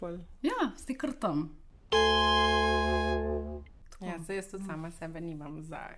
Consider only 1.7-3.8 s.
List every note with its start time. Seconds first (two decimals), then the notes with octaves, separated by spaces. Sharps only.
1.93 D2 A4 G#5 C6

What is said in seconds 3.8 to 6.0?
Ja, se jaz tudi sama sebe nimam za